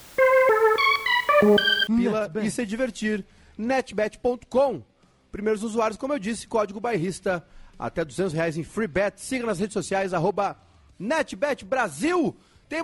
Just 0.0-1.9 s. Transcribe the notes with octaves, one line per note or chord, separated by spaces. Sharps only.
C5
A4
C#6
B5
D5
G#3
G6